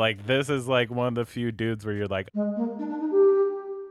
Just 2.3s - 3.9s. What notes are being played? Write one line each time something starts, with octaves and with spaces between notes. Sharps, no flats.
G#3
A#3
D4
D4
D#4
G4